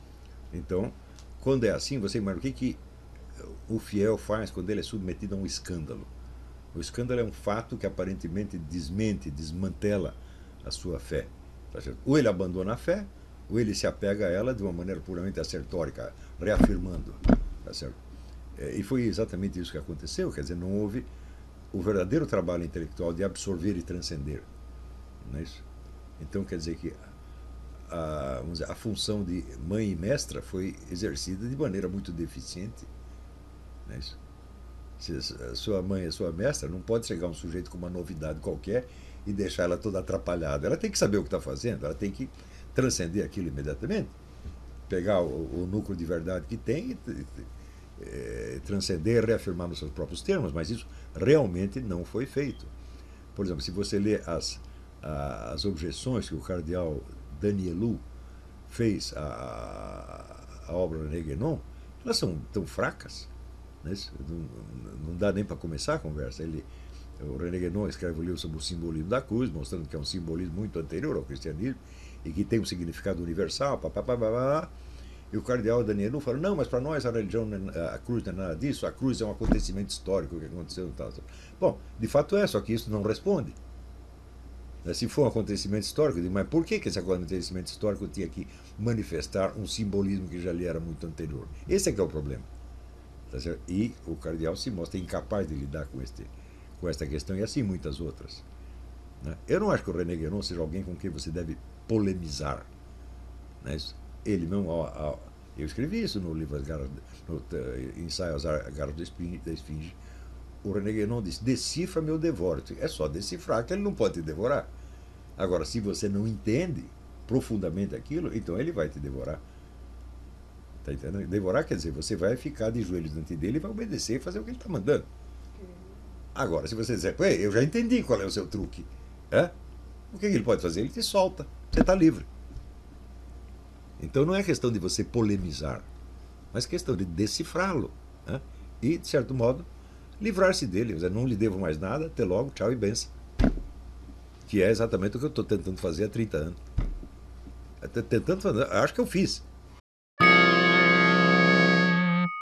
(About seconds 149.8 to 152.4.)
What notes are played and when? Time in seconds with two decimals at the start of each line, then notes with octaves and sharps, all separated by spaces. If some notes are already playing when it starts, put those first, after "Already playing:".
150.21 C2 F3 C#5 D#6 C#7